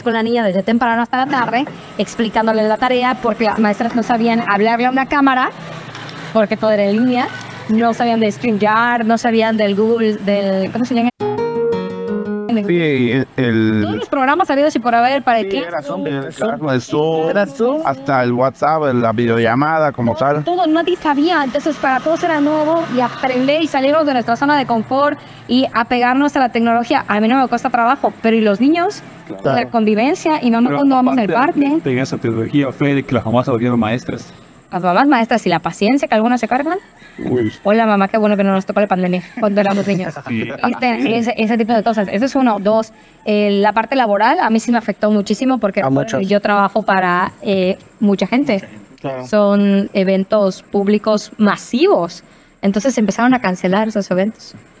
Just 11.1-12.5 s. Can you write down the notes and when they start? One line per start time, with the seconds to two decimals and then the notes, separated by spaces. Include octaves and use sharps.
11.20 B2 G#4
11.38 D#3 A#4
11.55 A#3
11.72 F#3 A#4
11.90 F#3
12.08 G#3
12.25 G#3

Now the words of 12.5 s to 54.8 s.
El- Sí, Todos el, los programas sabidos y por haber para el que el claro, el Zoom, hasta el WhatsApp, la videollamada como tal. todo nadie sabía, entonces para todos era nuevo y aprender y salirnos de nuestra zona de confort y apegarnos a la tecnología. A mí no me cuesta trabajo, pero ¿y los niños? La convivencia y Pero cuando vamos al parque, De esa tecnología fue de que las mamás se volvieron maestras. Las mamás maestras y la paciencia que algunas se cargan. Uy. Hola mamá, qué bueno que no nos tocó la pandemia cuando éramos niños. Este, ese, ese tipo de cosas. Eso es uno. Dos, eh, la parte laboral a mí sí me afectó muchísimo porque muchos. yo trabajo para eh, mucha gente. Son eventos públicos masivos. Entonces se empezaron a cancelar esos eventos.